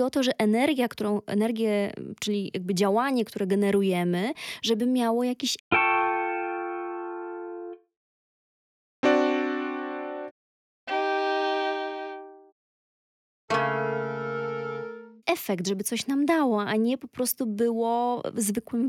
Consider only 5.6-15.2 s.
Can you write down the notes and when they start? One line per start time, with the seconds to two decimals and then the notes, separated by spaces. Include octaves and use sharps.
5.72 F4 A4 G5 A5 C#6
9.03 C4 D4 F#4 D5
10.88 D#4 G4
13.50 C#3 A3 A#3 A4 A#4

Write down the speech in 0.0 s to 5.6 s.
o to, że energia, którą, energię, czyli jakby działanie, które generujemy, żeby miało jakiś